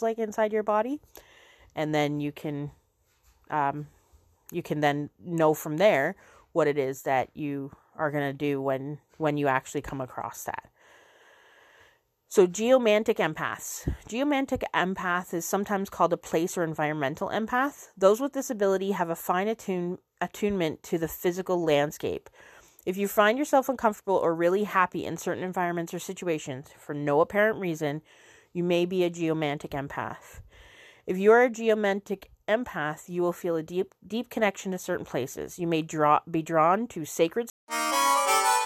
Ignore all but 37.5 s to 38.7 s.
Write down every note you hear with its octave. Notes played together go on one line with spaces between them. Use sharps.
A#3 D#4
C#4 C#5 B5
D5
G4 A4 D5
B4 A5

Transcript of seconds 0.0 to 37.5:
like inside your body, and then you can, um, you can then know from there what it is that you are gonna do when when you actually come across that. So, geomantic empaths. Geomantic empath is sometimes called a place or environmental empath. Those with this ability have a fine attune, attunement to the physical landscape, if you find yourself uncomfortable or really happy in certain environments or situations for no apparent reason, you may be a geomantic empath. If you are a geomantic empath, you will feel a deep deep connection to certain places. You may draw be drawn to sacred